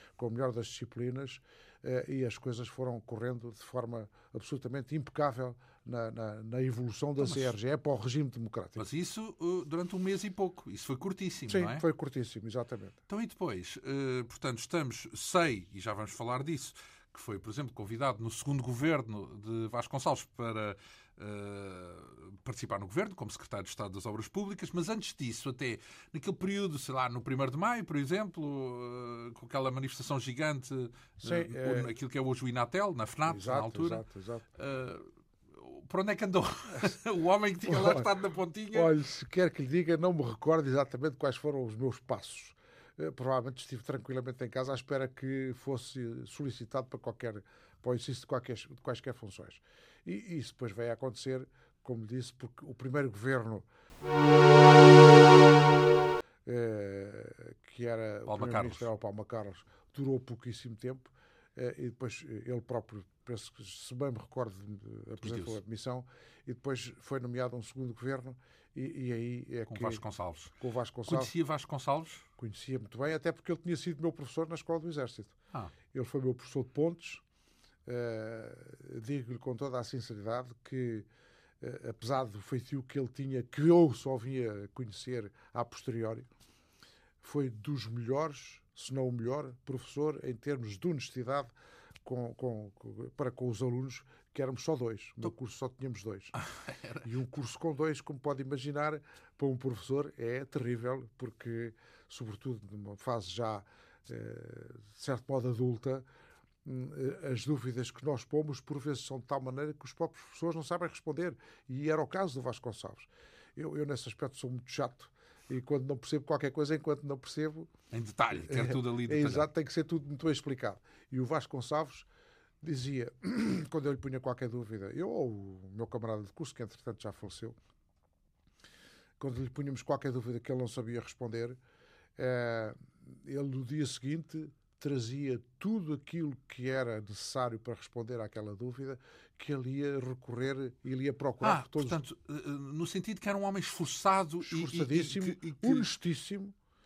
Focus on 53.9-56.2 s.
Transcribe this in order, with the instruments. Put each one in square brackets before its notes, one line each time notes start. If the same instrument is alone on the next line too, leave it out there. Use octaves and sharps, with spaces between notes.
[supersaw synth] D3 F#4 A#4